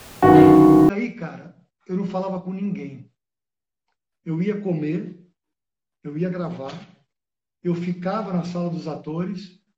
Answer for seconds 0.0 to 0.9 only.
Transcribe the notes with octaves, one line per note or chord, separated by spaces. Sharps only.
G1 F#2 D#3 F#4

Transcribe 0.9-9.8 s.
aí, cara, eu não falava com ninguém. Eu ia comer, eu ia gravar, eu ficava na sala dos atores,